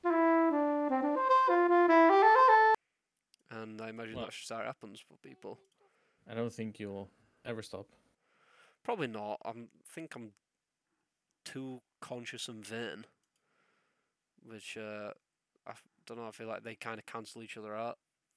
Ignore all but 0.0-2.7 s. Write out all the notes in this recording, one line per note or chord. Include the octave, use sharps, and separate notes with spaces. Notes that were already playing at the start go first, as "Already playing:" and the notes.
F4
E4
D4
C4
D4
C5
C5
F4
F4
E4
G4
A4
C5
A4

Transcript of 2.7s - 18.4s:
And I imagine Well- that should start happens for people. I don't think you'll ever stop. Probably not. I think I'm too conscious and vain, which uh, I don't know. I feel like they kind of cancel each other out